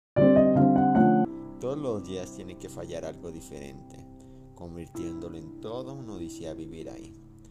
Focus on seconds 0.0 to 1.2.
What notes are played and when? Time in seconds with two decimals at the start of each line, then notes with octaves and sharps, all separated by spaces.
0.16 D3 G3 C4 D5
0.36 D#5
0.55 D3 G3 C4 F5
0.76 F#5
0.95 D3 F3 A3 C#4 F#5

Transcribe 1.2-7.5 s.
todos los días tiene que fallar algo diferente, convirtiéndolo en todo un odisea vivir ahí,